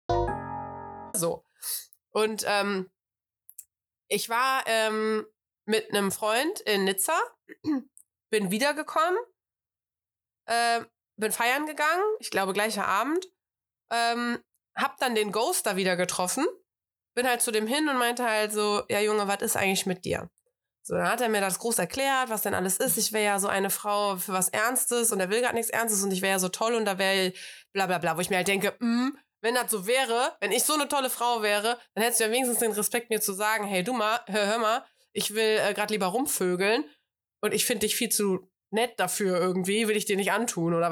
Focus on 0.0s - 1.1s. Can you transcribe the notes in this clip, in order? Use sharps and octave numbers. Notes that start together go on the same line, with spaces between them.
G#1 F4 B4 D5 A#5
F1 G#5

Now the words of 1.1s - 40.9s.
So. Und ähm, ich war ähm, mit einem Freund in Nizza, bin wiedergekommen. Ähm, bin feiern gegangen, ich glaube gleicher Abend, ähm, hab dann den Ghoster wieder getroffen, bin halt zu dem hin und meinte halt so, ja Junge, was ist eigentlich mit dir? So, dann hat er mir das groß erklärt, was denn alles ist. Ich wäre ja so eine Frau für was Ernstes und er will gar nichts Ernstes und ich wäre ja so toll und da wäre bla bla bla, wo ich mir halt denke, mm, wenn das so wäre, wenn ich so eine tolle Frau wäre, dann hättest du ja wenigstens den Respekt, mir zu sagen, hey du mal, hör, hör mal, ich will äh, gerade lieber rumvögeln und ich finde dich viel zu nett dafür irgendwie, will ich dir nicht antun oder